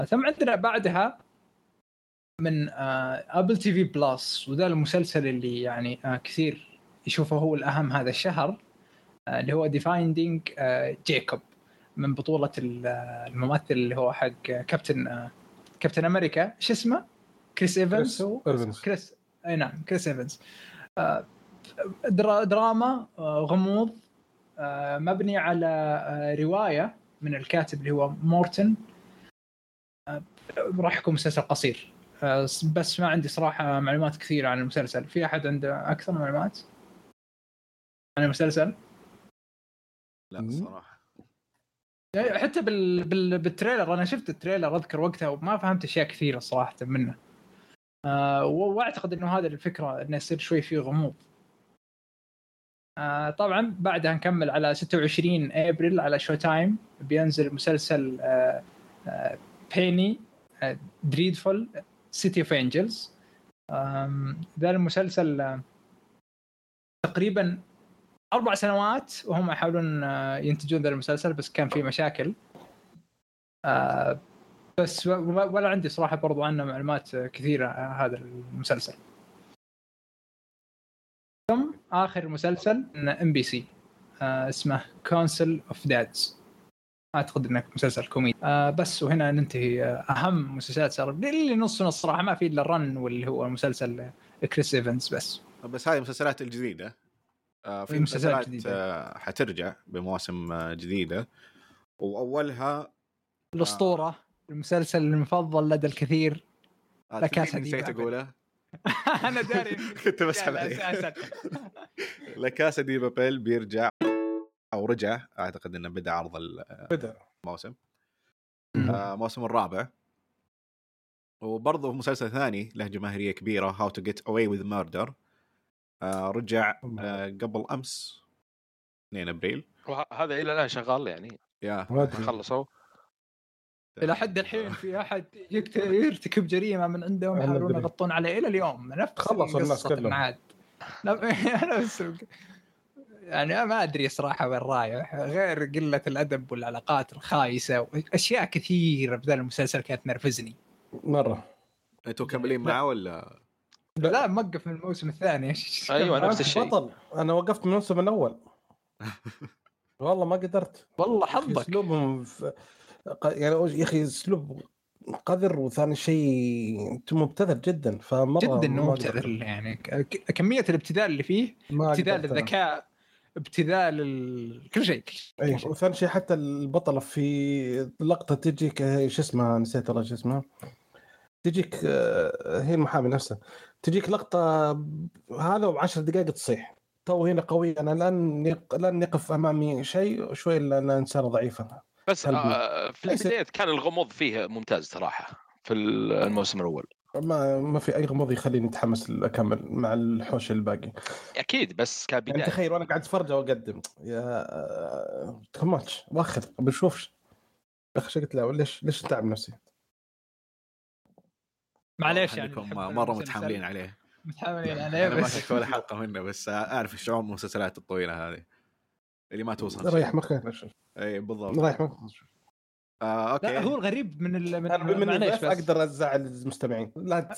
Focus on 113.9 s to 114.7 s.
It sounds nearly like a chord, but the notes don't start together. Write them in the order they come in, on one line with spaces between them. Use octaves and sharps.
E4 C#5 A4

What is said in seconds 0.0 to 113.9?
ثم عندنا بعدها من Apple TV Plus وذا المسلسل اللي يعني آه كثير يشوفه هو الأهم هذا الشهر آه اللي هو Defending آه Jacob من آه، الممثل اللي هو حق Captain Captain America شو اسمه؟ كريس ايفنز. كريس أي نعم كريس ايفنز درا دراما غموض مبني على رواية من الكاتب اللي هو مورتن راح يكون مسلسل قصير. بس ما عندي صراحة معلومات كثيرة عن المسلسل. في أحد عنده أكثر معلومات عن المسلسل؟ لا مم. الصراحه يعني حتى بال... بال... بال trailer أنا شفت ال trailer أذكر وقتها وما فهمت أشياء كثيرة صراحة منه. آه وأعتقد إنه هذا الفكرة إنه يصير شوي فيه غموض. آه طبعا بعدها نكمل على 26 أبريل على Showtime. بينزل مسلسل آه آه Penny آه Dreadful City of Angels ذا المسلسل آه تقريبا أربع سنوات وهم يحاولون آه، ينتجون ذا المسلسل بس كان في مشاكل. آه، بس ولا عندي صراحة برضو عنه معلومات كثيرة هذا المسلسل. ثم آخر مسلسل NBC اسمه Council of Dads أعتقد انه مسلسل كوميدي. آه بس وهنا ننتهي. آه، أهم مسلسلات صار اللي نص نص صراحة ما في إلا ال Run واللي هو مسلسل آه، كريس ايفنز بس. بس هذه المسلسلات الجديدة. آه في مسلسلات. آه حترجع بمواسم آه جديدة. وأولها الأسطورة المسلسل المفضل لدى الكثير. آه La Casa de Papel. أنا داري كنت بسحب عليه. أساسا La Casa de Papel بيرجع